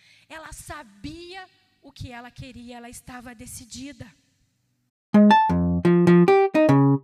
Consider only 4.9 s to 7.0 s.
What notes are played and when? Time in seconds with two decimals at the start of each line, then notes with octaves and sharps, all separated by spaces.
5.14 G#3
5.31 A5
5.49 F2
5.85 F3
6.07 F3
6.28 G4
6.55 D#4
6.69 C#3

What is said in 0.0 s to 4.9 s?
Ela sabia o que ela queria, ela estava decidida,